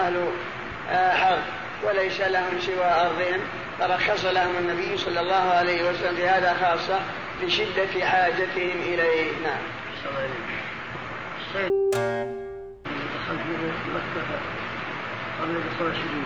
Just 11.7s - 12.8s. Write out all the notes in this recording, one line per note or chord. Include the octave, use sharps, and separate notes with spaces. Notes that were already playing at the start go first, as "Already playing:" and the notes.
Already playing: G4
A#2 A#3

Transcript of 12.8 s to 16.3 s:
دخل في مكة قبل